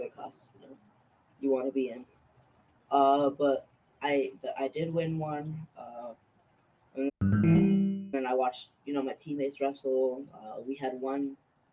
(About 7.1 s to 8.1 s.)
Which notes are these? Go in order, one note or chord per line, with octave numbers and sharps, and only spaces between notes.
G2
G#2
E3
G3